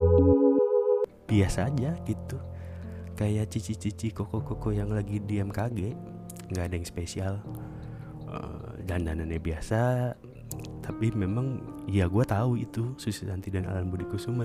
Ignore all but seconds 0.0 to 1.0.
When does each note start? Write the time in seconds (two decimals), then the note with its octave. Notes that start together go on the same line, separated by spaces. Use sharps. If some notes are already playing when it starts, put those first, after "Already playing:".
Already playing: F2 G#4 B4
0.18 C#4